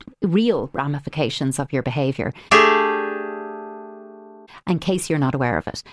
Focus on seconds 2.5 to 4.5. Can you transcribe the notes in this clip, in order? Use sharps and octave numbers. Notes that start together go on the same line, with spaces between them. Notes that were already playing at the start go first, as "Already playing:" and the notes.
A3 D4 G4 G#4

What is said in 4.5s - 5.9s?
in case you're not aware of it.